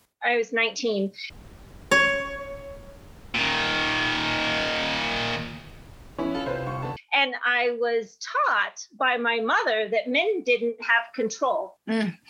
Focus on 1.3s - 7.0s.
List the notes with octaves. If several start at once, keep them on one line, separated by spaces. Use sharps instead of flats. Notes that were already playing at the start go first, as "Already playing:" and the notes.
C#5
A#2 D#3
F3 B3 C#4 E4
F4 A4 F5
C3 B4 C5
G1 C#6
D3 B3 A5